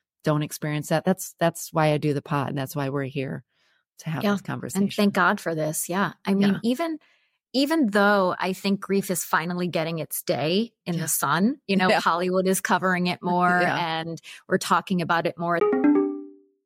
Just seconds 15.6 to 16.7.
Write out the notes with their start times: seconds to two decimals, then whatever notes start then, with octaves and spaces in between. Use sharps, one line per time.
15.61 G#4
15.73 C4
15.84 D4
15.95 G4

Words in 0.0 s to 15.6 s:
don't experience that. That's that's why I do the pod, and that's why we're here to have yeah. this conversation. And thank God for this. Yeah, I mean, yeah. even even though I think grief is finally getting its day in yeah. the sun, you know, Hollywood is covering it more, and we're talking about it more